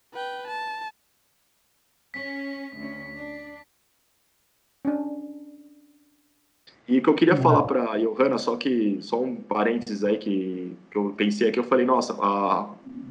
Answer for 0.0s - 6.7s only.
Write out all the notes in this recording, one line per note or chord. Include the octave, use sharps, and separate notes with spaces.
B4 G5
A5
C#4 B6
D2 C#4
D4
C#4 D4